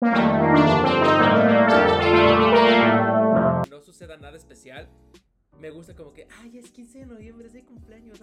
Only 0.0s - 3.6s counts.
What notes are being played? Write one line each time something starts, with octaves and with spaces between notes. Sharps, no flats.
A#3
F2 D#3 G3 A3
A3
A#3
D4
G2 D3 F3 D4
C4
D#4
A2 G3 A#3
A3
A#3
A4
F2 D3 G3 G4
A4
F4
A3
A#2 G3 A3
A3
A#3
A3
A2 G3
F2 C3 F3